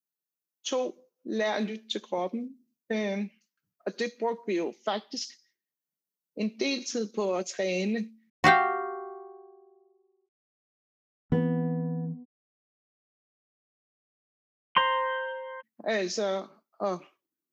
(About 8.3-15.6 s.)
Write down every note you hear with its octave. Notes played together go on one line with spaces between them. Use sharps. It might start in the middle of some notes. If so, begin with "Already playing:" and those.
F#4 G4 F5 G5
E3 B3 C4
C5 A#5 C6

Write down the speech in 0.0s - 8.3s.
To, lær at lytte til kroppen. Øh, og det brugte vi jo faktisk en del tid på at træne.